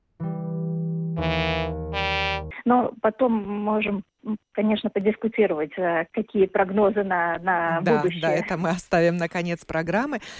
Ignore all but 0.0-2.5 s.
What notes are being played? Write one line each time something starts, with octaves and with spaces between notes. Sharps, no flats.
E3 G3
D#2 E3
G3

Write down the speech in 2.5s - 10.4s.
Но потом можем конечно, подискутировать, э, какие прогнозы на, на да, будущее. Да, это мы оставим на конец программы.